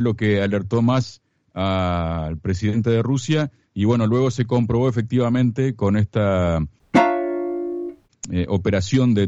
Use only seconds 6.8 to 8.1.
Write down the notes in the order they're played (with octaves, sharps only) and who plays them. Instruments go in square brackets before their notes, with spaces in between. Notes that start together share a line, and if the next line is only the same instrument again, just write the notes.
[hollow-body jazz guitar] D4 F4 C#5 E5 F5 A#5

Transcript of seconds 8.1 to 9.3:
eh, operación de